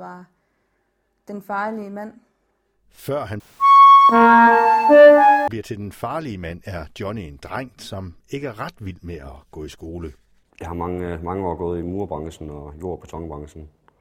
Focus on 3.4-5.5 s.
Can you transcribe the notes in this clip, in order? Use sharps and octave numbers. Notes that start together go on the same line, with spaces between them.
C#6
A#3
A5
D4
G#5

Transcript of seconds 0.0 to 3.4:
var den farlige mand. Før han